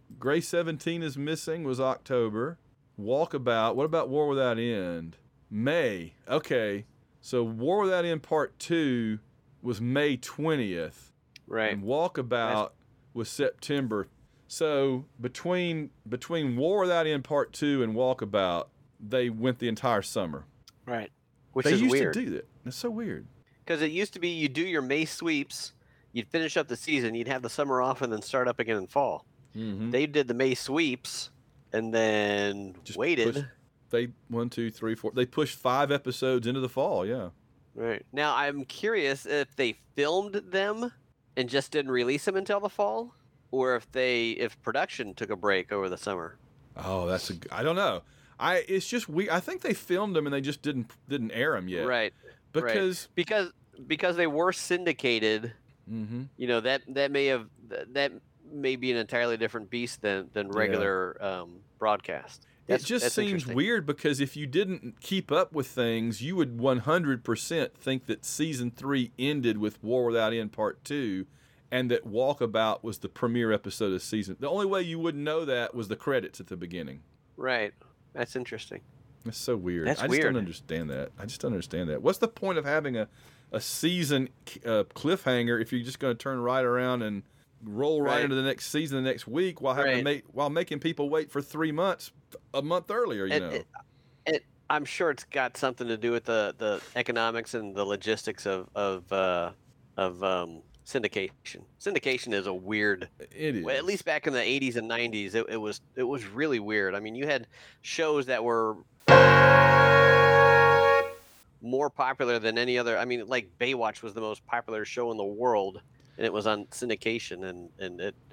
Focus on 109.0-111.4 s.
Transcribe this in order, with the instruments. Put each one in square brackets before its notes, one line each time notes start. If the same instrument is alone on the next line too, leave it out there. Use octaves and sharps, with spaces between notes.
[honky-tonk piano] F#1 C5 [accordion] A#4 C#5 G#5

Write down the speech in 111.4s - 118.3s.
more popular than any other. I mean, like Baywatch was the most popular show in the world, and it was on syndication, and and it